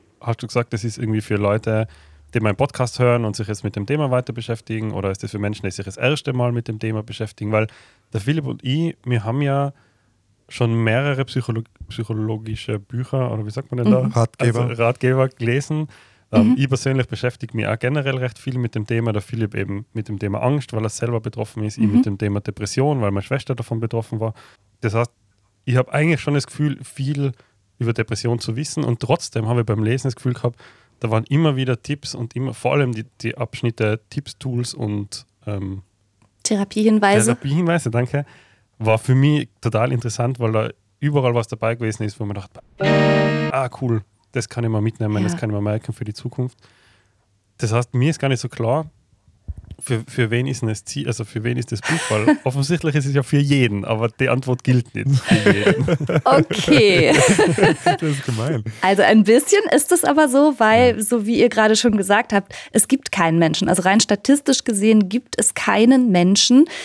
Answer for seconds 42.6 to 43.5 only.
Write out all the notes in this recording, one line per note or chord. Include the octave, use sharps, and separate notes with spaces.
D3 G3 A3 A#3 D#4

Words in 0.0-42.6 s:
Hast du gesagt, das ist irgendwie für Leute, die meinen Podcast hören und sich jetzt mit dem Thema weiter beschäftigen oder ist das für Menschen, die sich das erste Mal mit dem Thema beschäftigen? Weil der Philipp und ich, wir haben ja schon mehrere Psycholo psychologische Bücher oder wie sagt man denn da? Mhm. Ratgeber. Also Ratgeber gelesen. Ähm, mhm. Ich persönlich beschäftige mich auch generell recht viel mit dem Thema. Der Philipp eben mit dem Thema Angst, weil er selber betroffen ist. Mhm. Ich mit dem Thema Depression, weil meine Schwester davon betroffen war. Das heißt, ich habe eigentlich schon das Gefühl, viel über Depression zu wissen und trotzdem habe ich beim Lesen das Gefühl gehabt, da waren immer wieder Tipps und immer vor allem die, die Abschnitte Tipps, Tools und ähm, Therapiehinweise. Therapiehinweise, danke war für mich total interessant, weil da überall was dabei gewesen ist, wo man dachte,